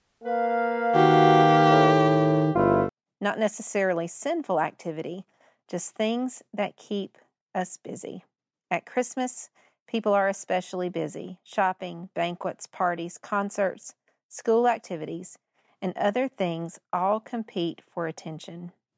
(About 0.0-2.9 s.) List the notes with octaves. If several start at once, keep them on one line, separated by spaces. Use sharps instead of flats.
A#3 B4 F5
D#3 F#4 G4
A2
G1 G#3 A3 E4 F4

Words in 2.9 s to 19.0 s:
not necessarily sinful activity, just things that keep us busy. At Christmas, people are especially busy shopping, banquets, parties, concerts, school activities, and other things all compete for attention.